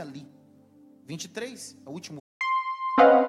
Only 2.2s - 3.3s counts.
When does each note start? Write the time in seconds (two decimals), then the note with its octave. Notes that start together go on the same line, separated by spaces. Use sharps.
2.41 C6
2.98 C4 C#4 B4 D#5 F5 F#5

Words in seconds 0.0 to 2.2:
ali. 23, é o último